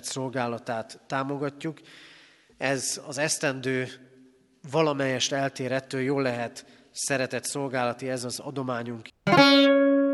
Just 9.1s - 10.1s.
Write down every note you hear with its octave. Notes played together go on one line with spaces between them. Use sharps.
G3
F4
C#4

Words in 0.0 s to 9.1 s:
szolgálatát támogatjuk. Ez az esztendő valamelyest eltér ettől, jól lehet szeretett szolgálati ez az adományunk